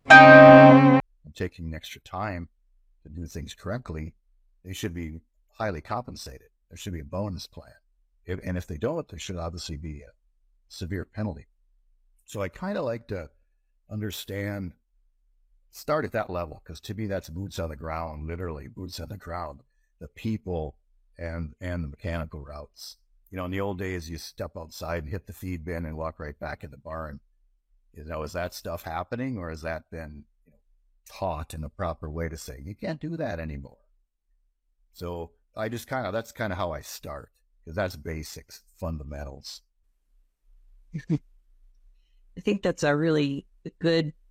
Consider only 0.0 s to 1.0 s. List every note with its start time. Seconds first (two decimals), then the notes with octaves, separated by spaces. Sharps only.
0.10 C#3 C4 D#4 D#5 G5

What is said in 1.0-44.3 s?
and taking extra time to do things correctly, they should be highly compensated. There should be a bonus plan. If, and if they don't, there should obviously be a severe penalty. So I kind of like to understand, start at that level, because to me, that's boots on the ground, literally boots on the ground, the people and, and the mechanical routes. You know, in the old days, you step outside and hit the feed bin and walk right back in the barn. You know, is that stuff happening or has that been you know, taught in a proper way to say you can't do that anymore? So I just kind of, that's kind of how I start because that's basics, fundamentals. I think that's a really good